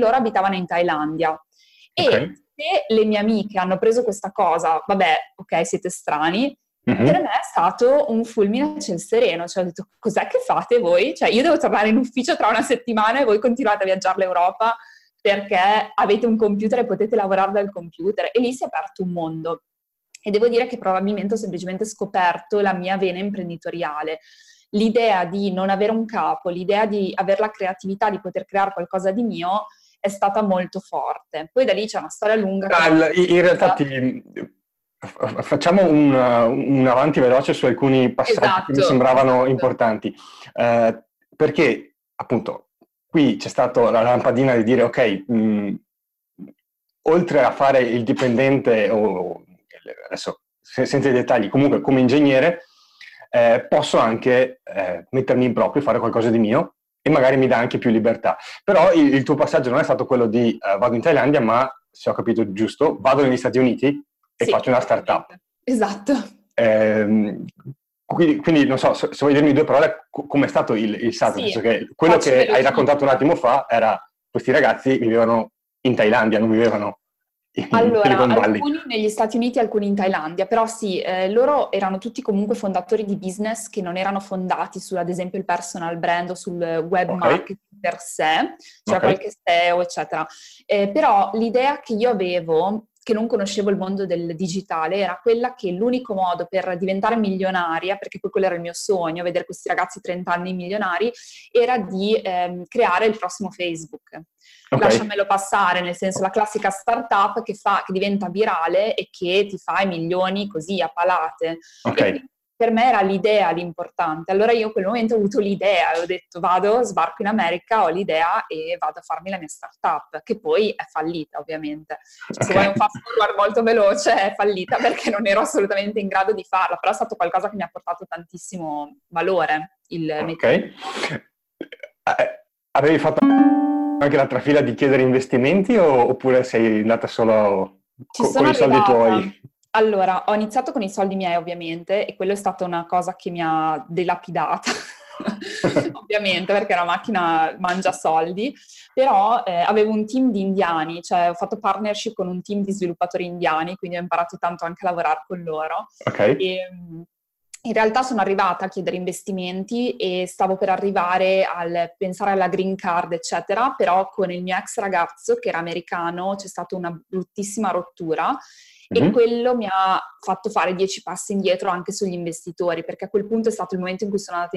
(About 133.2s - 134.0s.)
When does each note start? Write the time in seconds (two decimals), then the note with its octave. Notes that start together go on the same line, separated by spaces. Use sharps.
133.22 C#4
133.30 G5
133.38 D4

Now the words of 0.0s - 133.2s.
loro abitavano in Thailandia. Okay. E se le mie amiche hanno preso questa cosa, vabbè, ok, siete strani, Mm-hmm. Per me è stato un fulmine a ciel sereno, cioè ho detto cos'è che fate voi? Cioè io devo tornare in ufficio tra una settimana e voi continuate a viaggiare l'Europa perché avete un computer e potete lavorare dal computer e lì si è aperto un mondo. E devo dire che probabilmente ho semplicemente scoperto la mia vena imprenditoriale. L'idea di non avere un capo, l'idea di avere la creatività di poter creare qualcosa di mio è stata molto forte. Poi da lì c'è una storia lunga. Ah, in realtà ti, Facciamo un, un, avanti veloce su alcuni passaggi esatto, che mi esatto, sembravano esatto. importanti, eh, perché appunto qui c'è stata la lampadina di dire ok, mh, oltre a fare il dipendente, o adesso senza i dettagli, comunque come ingegnere, eh, posso anche eh, mettermi in proprio, fare qualcosa di mio e magari mi dà anche più libertà. Però il, il tuo passaggio non è stato quello di uh, vado in Thailandia, ma se ho capito giusto, vado negli Stati Uniti e sì, faccio una startup. Esatto. Eh, quindi, quindi, non so, se, se, vuoi dirmi due parole, come è stato il, il salto? Sì, che quello che hai raccontato un attimo fa era questi ragazzi vivevano in Thailandia, non vivevano allora, alcuni negli Stati Uniti, alcuni in Thailandia, però sì, eh, loro erano tutti comunque fondatori di business che non erano fondati su, ad esempio, il personal brand o sul web okay. marketing per sé, cioè okay. qualche SEO, eccetera. Eh, però l'idea che io avevo che non conoscevo il mondo del digitale era quella che l'unico modo per diventare milionaria, perché poi quello era il mio sogno, vedere questi ragazzi 30 anni milionari, era di ehm, creare il prossimo Facebook. Okay. Lasciamelo passare, nel senso la classica startup che, fa, che diventa virale e che ti fa i milioni così a palate. Okay per me era l'idea l'importante. Allora io in quel momento ho avuto l'idea e ho detto vado, sbarco in America, ho l'idea e vado a farmi la mia startup, che poi è fallita ovviamente. Cioè, okay. Se vuoi un fast forward molto veloce è fallita perché non ero assolutamente in grado di farla, però è stato qualcosa che mi ha portato tantissimo valore. Il ok. Eh, avevi fatto